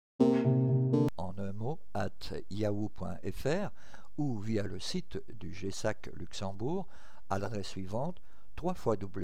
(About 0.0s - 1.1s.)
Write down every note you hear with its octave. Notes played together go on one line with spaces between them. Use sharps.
C3 A#3
C3
C3
D3 A#3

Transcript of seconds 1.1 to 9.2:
en un mot at yahoo.fr ou via le site du GESAC Luxembourg à l'adresse suivante